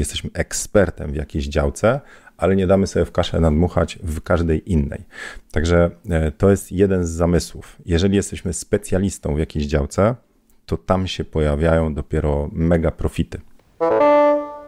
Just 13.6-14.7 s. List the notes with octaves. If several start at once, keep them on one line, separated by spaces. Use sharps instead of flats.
E3
A2
D4